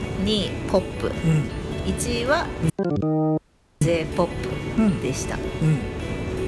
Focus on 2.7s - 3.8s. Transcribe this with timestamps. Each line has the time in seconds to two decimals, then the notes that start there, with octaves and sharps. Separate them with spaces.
2.79 G3
2.85 F3
2.90 D3
2.96 G2
3.02 D#3